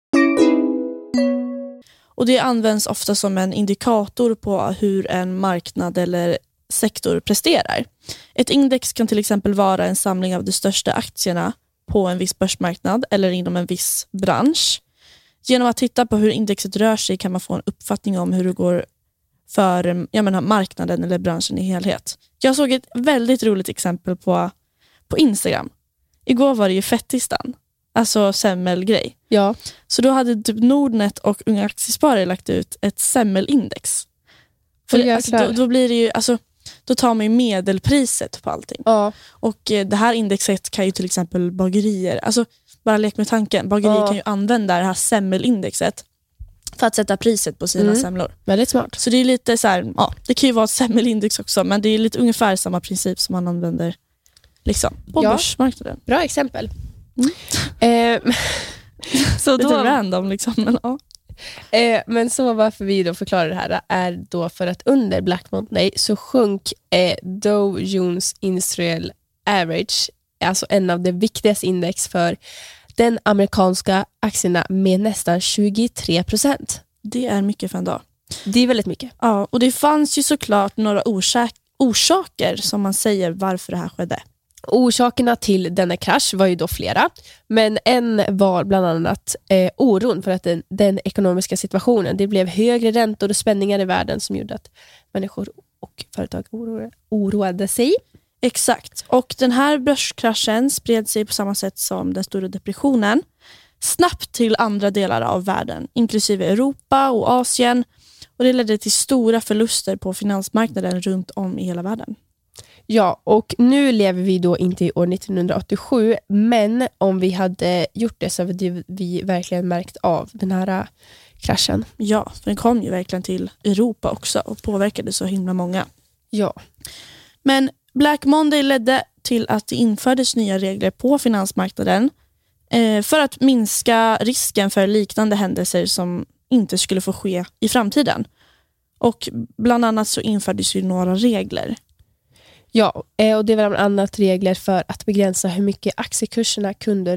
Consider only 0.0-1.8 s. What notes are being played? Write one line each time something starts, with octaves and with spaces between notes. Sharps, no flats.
C#4 E4 C#5 D6 A#6 D7
C4 D#4 E4 G#4 B4
B3 C#5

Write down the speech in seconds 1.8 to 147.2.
Och Det används ofta som en indikator på hur en marknad eller sektor presterar. Ett index kan till exempel vara en samling av de största aktierna på en viss börsmarknad eller inom en viss bransch. Genom att titta på hur indexet rör sig kan man få en uppfattning om hur det går för jag menar, marknaden eller branschen i helhet. Jag såg ett väldigt roligt exempel på, på Instagram. Igår var det ju fettisdagen, alltså semmelgrej. Ja, Så då hade typ Nordnet och Unga Aktiesparare lagt ut ett semmelindex. För alltså, då, då blir det ju, alltså, då tar man ju medelpriset på allting. ja, Och eh, Det här indexet kan ju till exempel bagerier, alltså bara lek med tanken, bagerier Ja. kan ju använda det här semmelindexet för att sätta priset på sina Mm. semlor. väldigt smart. Så det är lite så här, ja, det kan ju vara ett semmelindex också, men det är lite ungefär samma princip som man använder liksom, på Ja. börsmarknaden. Bra exempel. Mm. Eh, så Lite då, random liksom, men ja. Eh, men så varför vi då förklarar det här är då för att under Black Monday så sjönk eh, Dow Jones Industrial Average, alltså en av de viktigaste index för den amerikanska aktierna med nästan 23 procent. Det är mycket för en dag. Det är väldigt mycket. Ja, och det fanns ju såklart några orsak orsaker som man säger varför det här skedde. Orsakerna till denna krasch var ju då flera, men en var bland annat eh, oron för att den, den ekonomiska situationen, det blev högre räntor och spänningar i världen som gjorde att människor och företag oroade, oroade sig. Exakt. Och den här börskraschen spred sig på samma sätt som den stora depressionen snabbt till andra delar av världen, inklusive Europa och Asien. Och Det ledde till stora förluster på finansmarknaden runt om i hela världen. Ja, och nu lever vi då inte i år 1987, men om vi hade gjort det så hade vi verkligen märkt av den här äh, kraschen. Ja, den kom ju verkligen till Europa också och påverkade så himla många. Ja, Men Black Monday ledde till att det infördes nya regler på finansmarknaden eh, för att minska risken för liknande händelser som inte skulle få ske i framtiden. Och Bland annat så infördes ju några regler. Ja eh, och det var bland annat regler för att begränsa hur mycket aktiekurserna kunde